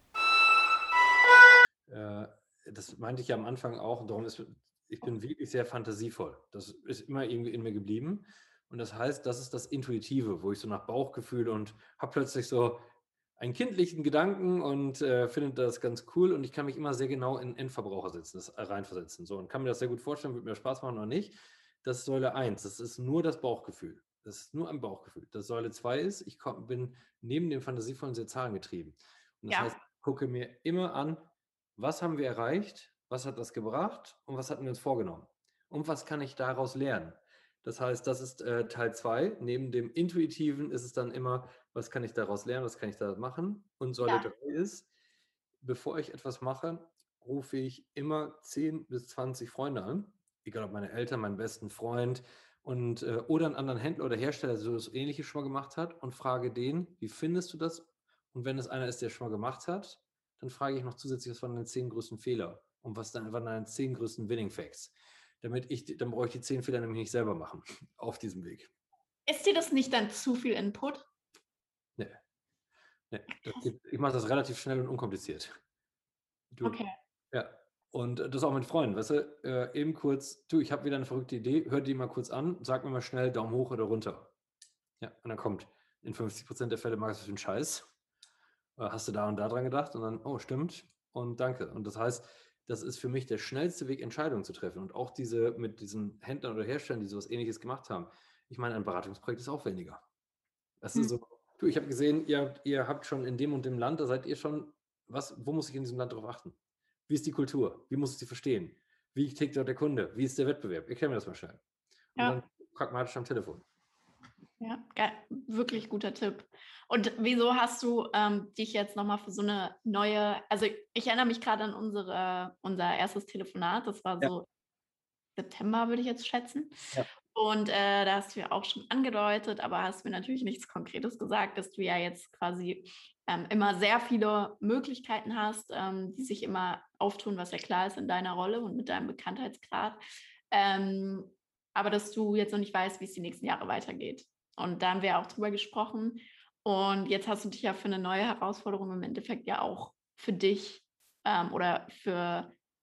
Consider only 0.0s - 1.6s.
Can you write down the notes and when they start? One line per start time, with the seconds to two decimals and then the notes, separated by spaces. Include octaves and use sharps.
0.17 E6
0.94 B5
1.26 B4